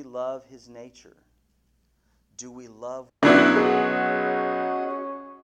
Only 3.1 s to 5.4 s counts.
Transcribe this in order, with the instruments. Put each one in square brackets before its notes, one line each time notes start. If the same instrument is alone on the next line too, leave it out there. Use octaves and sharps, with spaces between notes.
[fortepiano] B1 F#3 B3 [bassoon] C#4 [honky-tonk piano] D4 E4
[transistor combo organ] F#4 D#5 [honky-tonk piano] G#4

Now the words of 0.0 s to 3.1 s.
love his nature? Do we love